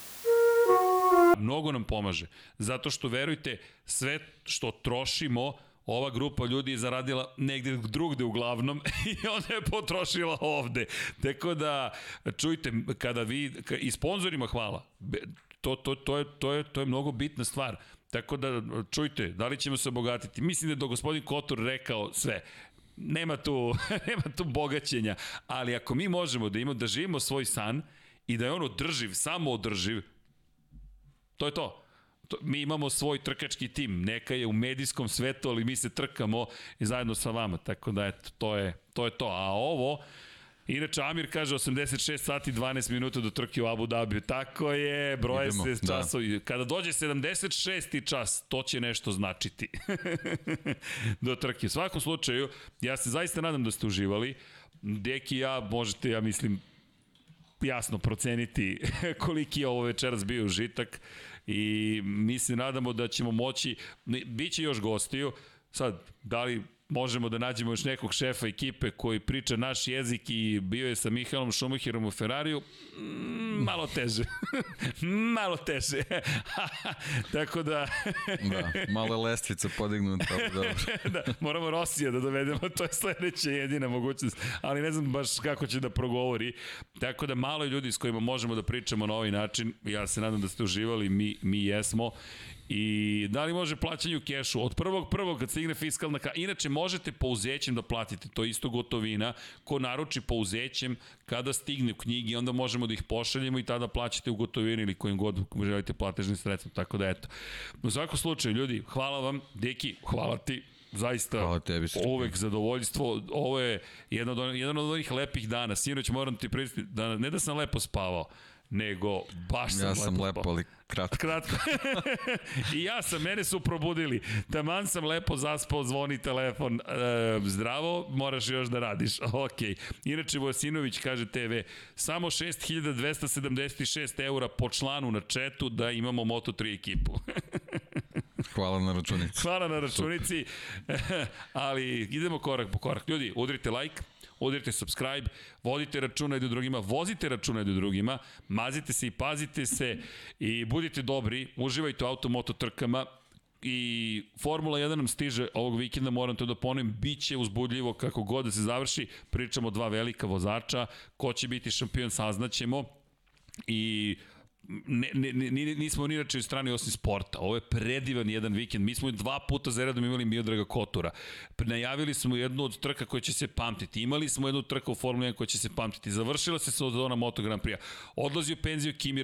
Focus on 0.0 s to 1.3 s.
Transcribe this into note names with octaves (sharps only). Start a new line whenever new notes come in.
A#4
F#4
F4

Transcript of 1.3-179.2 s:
mnogo nam pomaže. Zato što, verujte, sve što trošimo, ova grupa ljudi je zaradila negde drugde uglavnom i onda je potrošila ovde. Tako da, čujte, kada vi, i sponsorima hvala, to, to, to, je, to, je, to je mnogo bitna stvar. Tako da, čujte, da li ćemo se obogatiti? Mislim da je do gospodin Kotor rekao sve nema tu, nema tu bogaćenja, ali ako mi možemo da imamo, da živimo svoj san i da je on održiv, samo održiv, to je to. Mi imamo svoj trkački tim, neka je u medijskom svetu, ali mi se trkamo zajedno sa vama, tako da eto, to je to. Je to. A ovo, Inače, Amir kaže 86 sati 12 minuta do trke u Abu Dhabi. Tako je, broje Idemo, se da. časovi. Da. Kada dođe 76. čas, to će nešto značiti do trke. U svakom slučaju, ja se zaista nadam da ste uživali. Deki ja, možete, ja mislim, jasno proceniti koliki je ovo večeras bio užitak i mi se nadamo da ćemo moći, biće još gostiju, sad, da li možemo da nađemo još nekog šefa ekipe koji priča naš jezik i bio je sa Mihalom Šumahirom u Ferrariju, mm, malo teže. malo teže. Tako da... da, malo lestvica podignuta. Dobro. da, moramo Rosija da dovedemo, to je sledeća jedina mogućnost, ali ne znam baš kako će da progovori. Tako da malo ljudi s kojima možemo da pričamo na ovaj način, ja se nadam da ste uživali, mi, mi jesmo I da li može plaćanje u kešu? Od prvog prvog kad stigne fiskalna ka... Inače, možete pouzećem da platite, to je isto gotovina. Ko naruči pouzećem, kada stigne u knjigi, onda možemo da ih pošaljemo i tada plaćate u gotovini ili kojim god želite platežni sredstvo. Tako da eto. U svakom slučaju, ljudi, hvala vam. Deki, hvala ti zaista Hvala tebi, uvek zadovoljstvo. Ovo je jedan od, jedan od onih lepih dana. Sinoć moram ti pristiti, da, ne da sam lepo spavao, nego baš sam ja sam lepo, lepo ali kratko. Kratko. I ja sam, mene su probudili. Taman sam lepo zaspao, zvoni telefon. E, zdravo, moraš još da radiš. Ok. Inače, Vojasinović kaže TV, samo 6276 eura po članu na četu da imamo Moto3 ekipu. Hvala na računici. Hvala na računici. ali idemo korak po korak. Ljudi, udrite like, udarite subscribe, vodite računa jedno drugima, vozite računa jedno drugima, mazite se i pazite se i budite dobri, uživajte u automoto trkama, i Formula 1 nam stiže ovog vikenda, moram to da ponovim, bit će uzbudljivo kako god da se završi, pričamo dva velika vozača, ko će biti šampion saznaćemo i ne, ne, ne, nismo ni inače strani osim sporta. Ovo je predivan jedan vikend. Mi smo dva puta za redom imali Miodraga Kotura. Najavili smo jednu od trka koja će se pamtiti. Imali smo jednu trku u Formula 1 koja će se pamtiti. Završila se sezona Moto Grand Prix. Odlazi u penziju Kimi